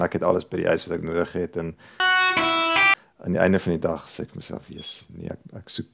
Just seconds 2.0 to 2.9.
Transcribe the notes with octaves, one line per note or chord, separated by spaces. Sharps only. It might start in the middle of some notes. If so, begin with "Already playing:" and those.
Already playing: F#4
E4
G4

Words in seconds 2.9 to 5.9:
aan die einde van die dag sê ek vir myself, "Jesus, nee, ek ek soek